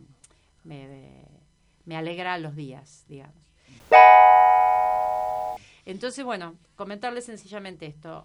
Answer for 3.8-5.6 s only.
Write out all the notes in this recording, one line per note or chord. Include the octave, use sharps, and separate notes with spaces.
A#4 D#5 F#5 G#5 B5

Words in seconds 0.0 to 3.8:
me, alegra los días, digamos.